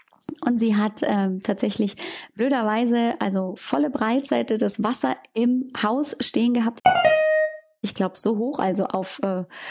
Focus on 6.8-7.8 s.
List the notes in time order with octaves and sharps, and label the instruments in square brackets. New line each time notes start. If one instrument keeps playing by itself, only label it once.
[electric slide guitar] F#5
F5
D#5